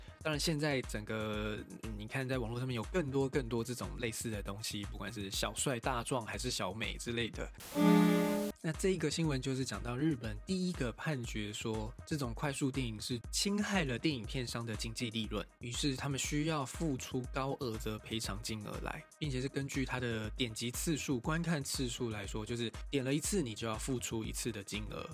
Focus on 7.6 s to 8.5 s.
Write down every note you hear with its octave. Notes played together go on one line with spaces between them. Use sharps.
F3 G#3 D4